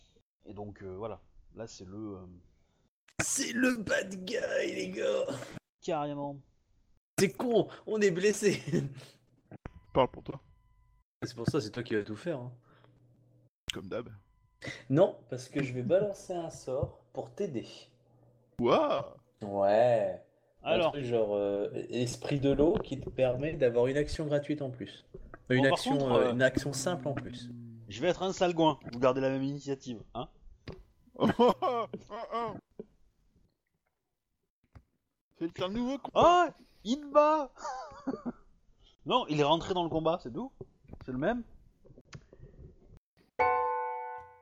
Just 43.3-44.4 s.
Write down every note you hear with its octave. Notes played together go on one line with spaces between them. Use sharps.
B4 F#5 A5 C6 C#7